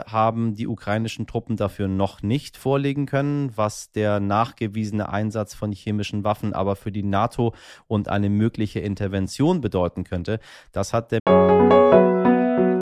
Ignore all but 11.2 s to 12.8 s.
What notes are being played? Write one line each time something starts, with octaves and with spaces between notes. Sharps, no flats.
F#2 G#4 C#5
G#4
B3
G#4 C#5
F#3 B4 E5
B3
F#3